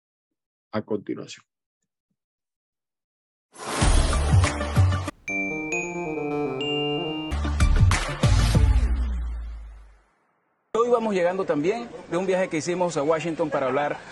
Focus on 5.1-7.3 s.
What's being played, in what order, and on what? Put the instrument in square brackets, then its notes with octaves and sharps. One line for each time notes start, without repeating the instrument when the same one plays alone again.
[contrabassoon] G2 [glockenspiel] D7
[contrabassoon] D#3
[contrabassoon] F3 [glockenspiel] D#7
[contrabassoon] F3
F3
D#3
D3
D3
C3
[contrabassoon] D3 [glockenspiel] F7
[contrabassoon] F3
D#3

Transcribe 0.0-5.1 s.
a continuación.